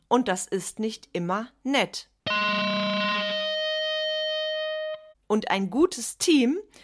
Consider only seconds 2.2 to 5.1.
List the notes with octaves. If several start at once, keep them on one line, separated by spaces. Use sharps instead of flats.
D#5 C6